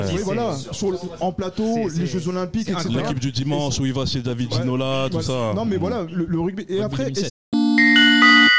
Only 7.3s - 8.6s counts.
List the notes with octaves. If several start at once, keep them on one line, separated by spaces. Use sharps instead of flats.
A#3 D4
A#6 C7
F#6 F#7
D#6 B6